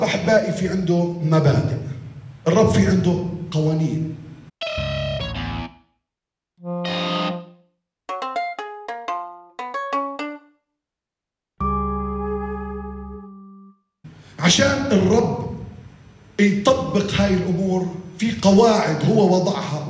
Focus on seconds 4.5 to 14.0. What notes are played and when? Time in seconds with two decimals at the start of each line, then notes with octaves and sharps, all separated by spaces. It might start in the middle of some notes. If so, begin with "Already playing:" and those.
4.62 D#5 E5
4.77 C#2 G2
5.20 A1 D2 C#5
5.35 E2
6.60 F3
6.85 G2 D#5
8.09 F#3
8.22 C4
8.36 F5
8.59 G#4
8.88 A#3
9.08 F3
9.59 B3
9.74 C#5
9.93 C#4
10.19 D4
11.61 C#2 G3 G#4 D6